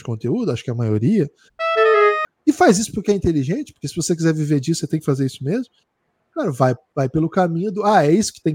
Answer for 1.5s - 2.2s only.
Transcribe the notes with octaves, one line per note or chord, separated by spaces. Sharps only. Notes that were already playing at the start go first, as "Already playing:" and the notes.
E5
A4 E5
D#5
G#4 E5
D#5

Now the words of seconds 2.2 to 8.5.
e faz isso porque é inteligente, porque se você quiser viver disso, você tem que fazer isso mesmo. Cara, vai, vai pelo caminho do. Ah, é isso que tem